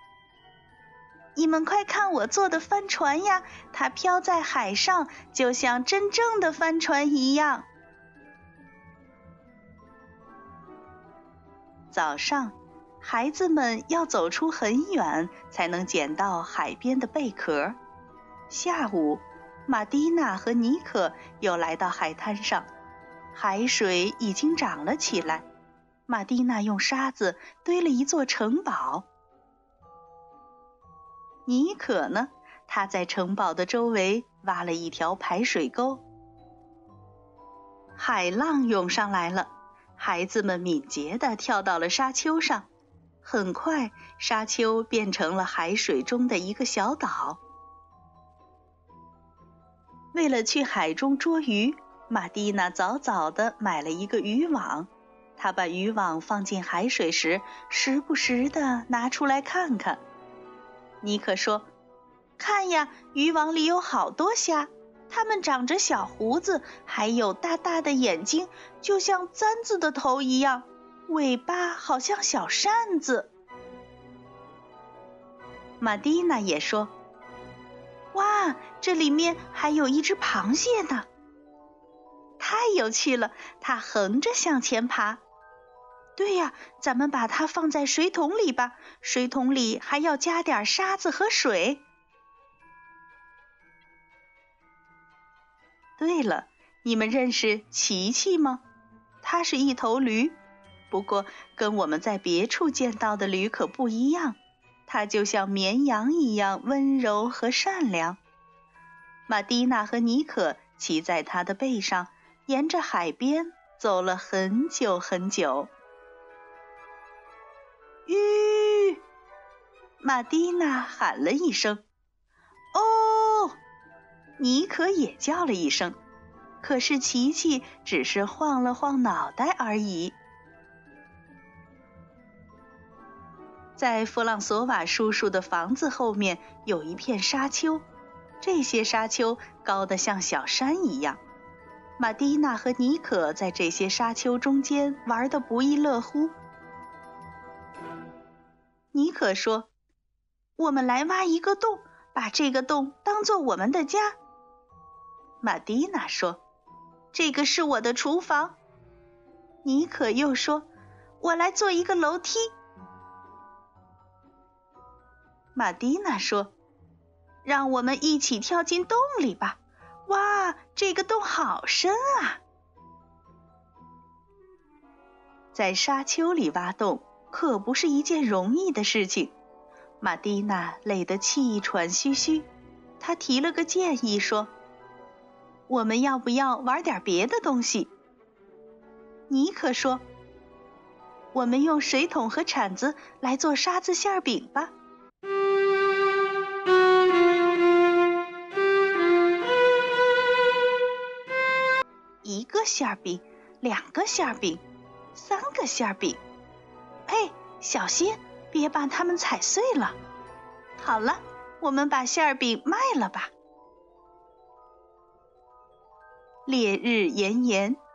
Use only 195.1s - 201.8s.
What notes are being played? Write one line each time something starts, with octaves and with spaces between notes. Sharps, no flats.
G4
F#4
F4
F4
G4
F4
B4
B4
C5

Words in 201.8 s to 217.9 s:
一个馅饼，两个馅饼，三个馅饼。哎，小心别把它们踩碎了。好了，我们把馅儿饼卖了吧。”烈日炎炎，